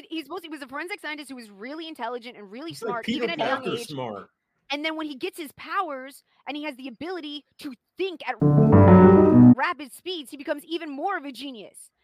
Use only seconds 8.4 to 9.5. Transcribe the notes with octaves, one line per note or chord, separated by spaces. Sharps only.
D3
A3
G2
F#3
G3
D#4
B2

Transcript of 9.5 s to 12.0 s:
rapid speeds, he becomes even more of a genius.